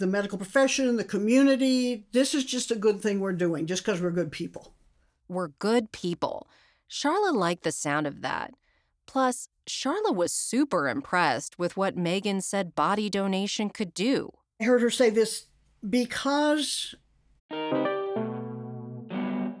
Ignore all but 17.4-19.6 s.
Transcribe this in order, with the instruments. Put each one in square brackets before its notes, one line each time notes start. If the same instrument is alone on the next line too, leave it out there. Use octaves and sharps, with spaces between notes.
[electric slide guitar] D#4 A#4
[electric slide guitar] C#3 B4 [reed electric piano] C4 D#4 G4
[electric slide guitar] G4 [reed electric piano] D5
[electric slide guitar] B2 [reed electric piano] A3
[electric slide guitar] F#3 G3 B3